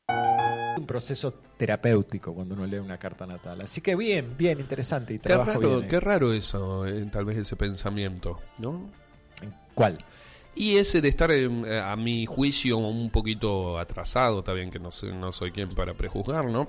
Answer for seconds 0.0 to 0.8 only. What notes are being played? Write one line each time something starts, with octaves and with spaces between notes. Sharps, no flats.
A#2 F#5
G5
A#2 G#5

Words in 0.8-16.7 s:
un proceso terapéutico cuando uno lee una carta natal. Así que bien, bien, interesante y Qué trabajo raro, bien. ahí. qué raro eso, eh, tal vez ese pensamiento, ¿no? ¿Cuál? Y ese de estar, eh, a mi juicio, un poquito atrasado, está bien que no, sé, no soy quien para prejuzgar, ¿no?